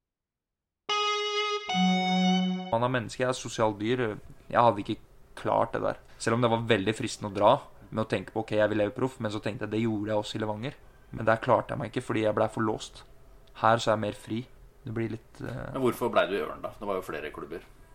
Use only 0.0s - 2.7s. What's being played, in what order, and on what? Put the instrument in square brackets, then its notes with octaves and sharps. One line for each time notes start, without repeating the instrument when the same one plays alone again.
[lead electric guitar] G#4
[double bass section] F#3 [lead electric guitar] F#5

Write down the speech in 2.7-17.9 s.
man er menneske, jeg er sosialt dyr. Jeg hadde ikke klart det der. Selv om det var veldig fristende å dra med å tenke på ok, jeg vil leve proff, men så tenkte jeg det gjorde jeg også i Levanger. Men der klarte jeg meg ikke fordi jeg blei for låst. Her så er jeg mer fri. Det blir litt uh... Men hvorfor blei du i Ørn, da? Det var jo flere klubber.